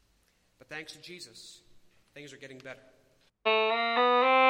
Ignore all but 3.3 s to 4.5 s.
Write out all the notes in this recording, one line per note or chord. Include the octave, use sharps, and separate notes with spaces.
A3
A#3
B3
C4